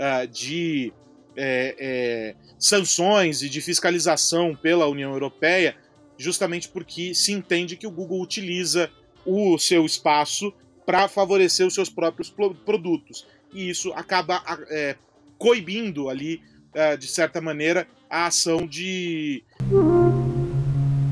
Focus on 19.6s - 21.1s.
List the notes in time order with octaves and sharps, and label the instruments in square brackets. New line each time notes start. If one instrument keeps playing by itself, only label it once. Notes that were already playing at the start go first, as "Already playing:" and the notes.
Already playing: [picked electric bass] C3 G3
[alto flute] G4
[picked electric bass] A#3
[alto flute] D#4
F4
[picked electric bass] C3
C#3
C#3
C#3